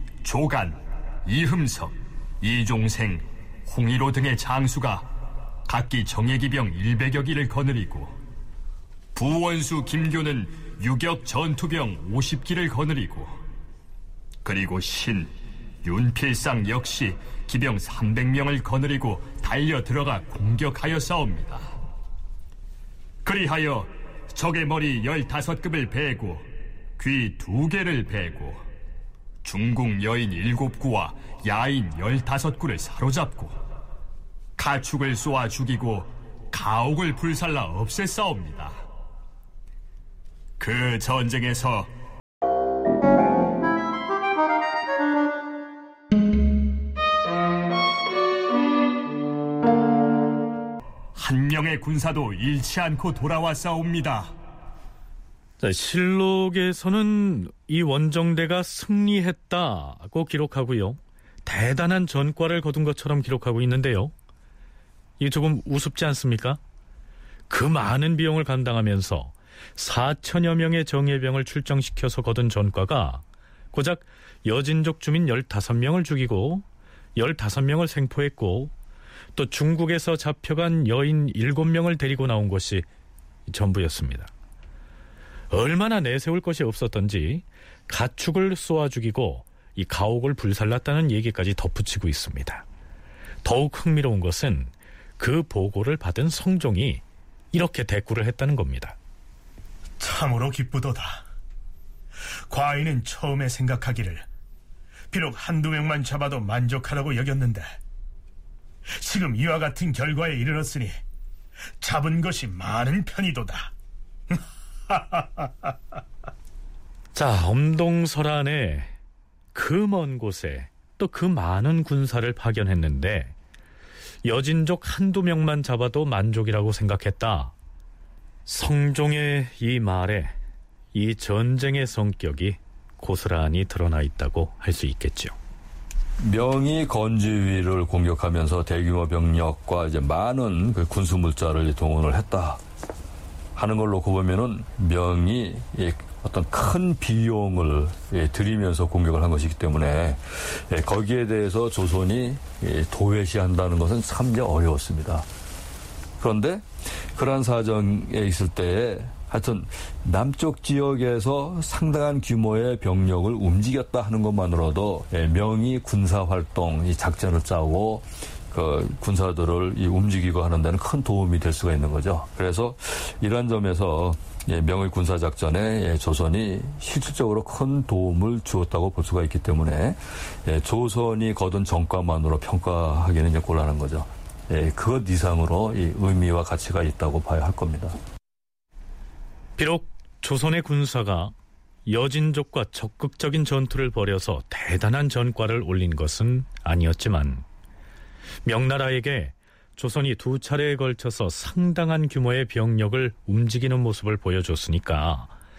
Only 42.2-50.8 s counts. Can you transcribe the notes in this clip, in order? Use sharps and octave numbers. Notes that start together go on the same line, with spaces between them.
C2 F5 C#6
E1 G3 F4 E5
G1 C#4
F1 F3 C5 F#5 G#5
F1
E4
E5
C6
G4
G5
D#4
F5
A#5
A#5
C#5
D4
D4
G#3
C#2
D#5
F3
C#6
F#4 D5
B3 D4
D3
A#3 F5